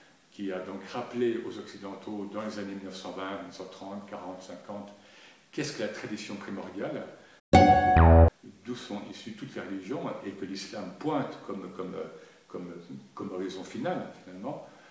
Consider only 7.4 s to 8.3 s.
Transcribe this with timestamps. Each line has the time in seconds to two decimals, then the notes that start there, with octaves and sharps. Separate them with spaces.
7.53 C#5 F#5
7.96 E2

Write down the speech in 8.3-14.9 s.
d'où sont issues toutes les religions et que l'islam pointe comme, comme, comme, comme horizon final finalement